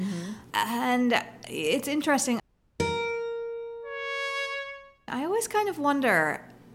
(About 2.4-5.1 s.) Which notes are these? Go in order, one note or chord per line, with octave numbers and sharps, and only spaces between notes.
A#4
C#5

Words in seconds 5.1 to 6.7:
I always kind of wonder